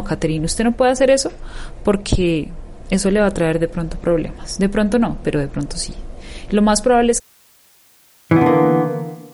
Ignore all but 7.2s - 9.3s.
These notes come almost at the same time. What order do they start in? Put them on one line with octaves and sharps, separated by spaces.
E3 B3 D3 A#3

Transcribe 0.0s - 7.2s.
Caterina, usted no puede hacer eso porque eso le va a traer de pronto problemas. De pronto no, pero de pronto sí. Lo más probable es